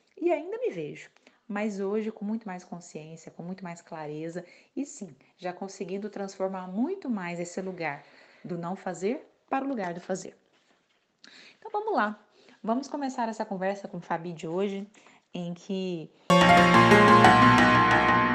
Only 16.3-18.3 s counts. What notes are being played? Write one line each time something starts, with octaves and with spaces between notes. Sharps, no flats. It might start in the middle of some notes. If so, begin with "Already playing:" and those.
Already playing: F3 C#5
B1
F5
F3
A#2
G#3
A#2
B1 F#5
B2
B1
B1
B1
B1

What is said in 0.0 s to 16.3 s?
e ainda me vejo. Mas hoje com muito mais consciência, com muito mais clareza e sim, já conseguindo transformar muito mais esse lugar do não fazer para o lugar do fazer. Então vamos lá. Vamos começar essa conversa com Fabi de hoje, em que